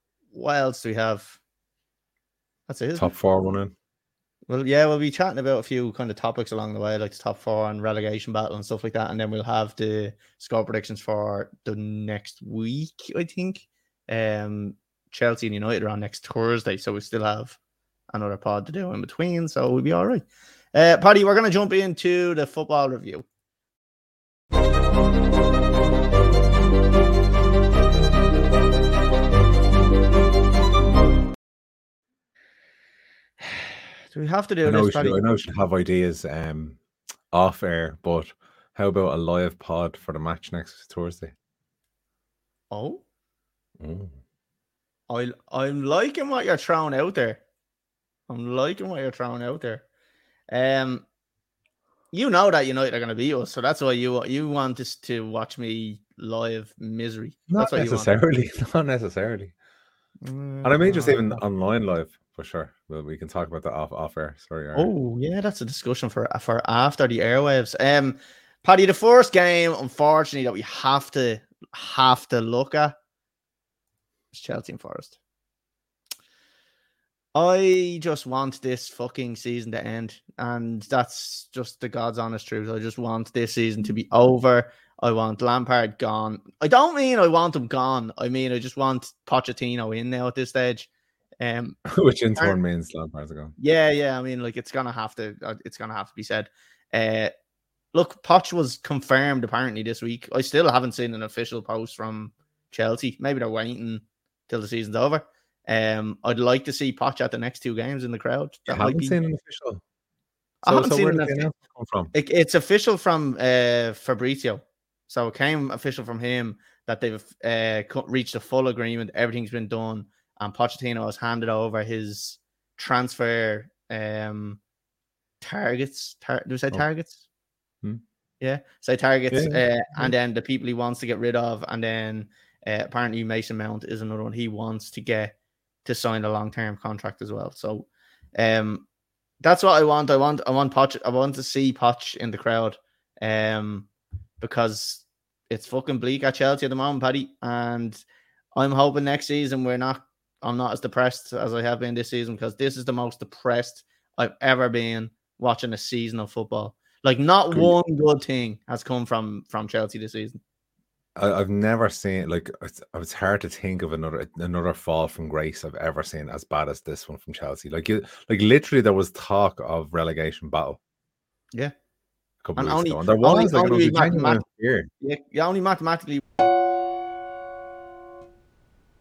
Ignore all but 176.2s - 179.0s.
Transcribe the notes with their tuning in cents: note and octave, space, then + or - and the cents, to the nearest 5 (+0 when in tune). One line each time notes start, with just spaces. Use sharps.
F4 +0 C#5 +15 F#5 -15